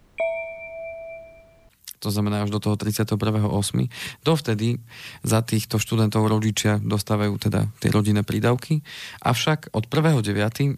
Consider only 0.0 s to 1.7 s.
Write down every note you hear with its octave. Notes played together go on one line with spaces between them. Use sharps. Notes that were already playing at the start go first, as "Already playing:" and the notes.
E5 D7